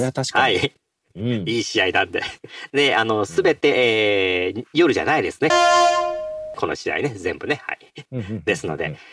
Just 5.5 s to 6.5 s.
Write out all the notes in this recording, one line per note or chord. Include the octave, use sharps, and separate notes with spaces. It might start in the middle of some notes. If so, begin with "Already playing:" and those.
Already playing: F4 D#5